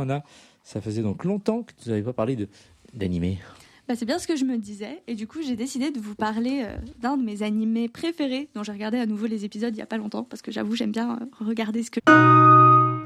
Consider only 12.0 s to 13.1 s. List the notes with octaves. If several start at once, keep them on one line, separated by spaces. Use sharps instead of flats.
B2 D#4 D#6 F#6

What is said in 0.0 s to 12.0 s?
Anna, ça faisait donc longtemps que tu n'avais pas parlé de d'animé. Bah, c'est bien ce que je me disais. Et du coup, j'ai décidé de vous parler euh, d'un de mes animés préférés, dont j'ai regardé à nouveau les épisodes il y a pas longtemps, parce que j'avoue, j'aime bien euh, regarder ce que